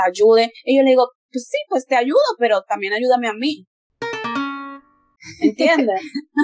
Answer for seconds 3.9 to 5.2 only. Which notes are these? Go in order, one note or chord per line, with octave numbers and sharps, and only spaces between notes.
A#4
A4
A#3
C#4